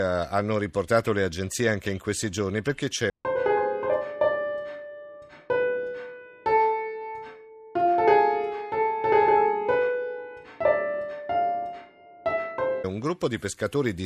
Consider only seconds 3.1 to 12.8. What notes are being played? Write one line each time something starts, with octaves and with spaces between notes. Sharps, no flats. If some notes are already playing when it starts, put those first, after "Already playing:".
C5
B4
G#4
C5
C5
D5
D5
B4
A4
F4
A4
G#4
A4
A4
G#4
A4
G#4
A4
B4
E5
D5
F5
E5
C5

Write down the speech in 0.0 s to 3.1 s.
hanno riportato le agenzie anche in questi giorni perché c'è